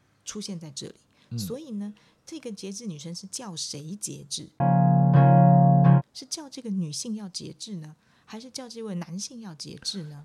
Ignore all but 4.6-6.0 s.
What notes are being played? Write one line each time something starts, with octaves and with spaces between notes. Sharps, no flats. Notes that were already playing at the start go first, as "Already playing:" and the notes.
Already playing: C#3 F3 A#3 C#4
C#3 F3 A#3 C#4
C#3 F3 A#3 C#4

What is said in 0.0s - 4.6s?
出现在这里。嗯、所以呢，这个节制女神是叫谁节制？